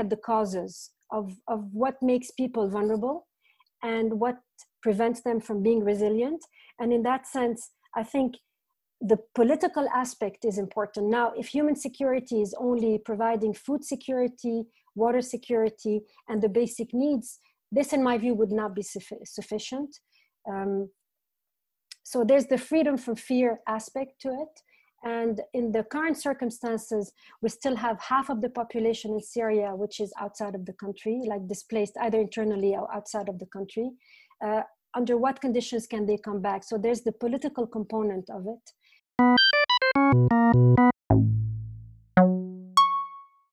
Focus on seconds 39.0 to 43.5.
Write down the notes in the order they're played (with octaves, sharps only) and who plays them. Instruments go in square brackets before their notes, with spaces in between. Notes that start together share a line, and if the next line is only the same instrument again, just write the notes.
[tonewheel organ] B3
G6
D5
B5
C5
C#4
B2
A#3
B2
B3
[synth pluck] A1
F#3
C#6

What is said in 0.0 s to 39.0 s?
at the causes of, of what makes people vulnerable and what prevents them from being resilient. And in that sense, I think the political aspect is important. Now, if human security is only providing food security, water security, and the basic needs, this, in my view, would not be sufficient. Um, so there's the freedom from fear aspect to it. And in the current circumstances, we still have half of the population in Syria, which is outside of the country, like displaced either internally or outside of the country. Uh, under what conditions can they come back? So there's the political component of it.